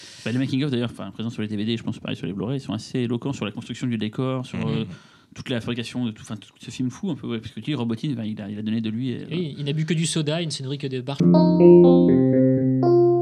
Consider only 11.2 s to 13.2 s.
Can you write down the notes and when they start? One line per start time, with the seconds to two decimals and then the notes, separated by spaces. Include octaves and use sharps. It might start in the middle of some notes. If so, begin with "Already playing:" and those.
Already playing: F2 D3
11.34 D#4
11.60 F3
11.84 C4
12.08 C3
12.33 C3
12.57 C3
12.83 F4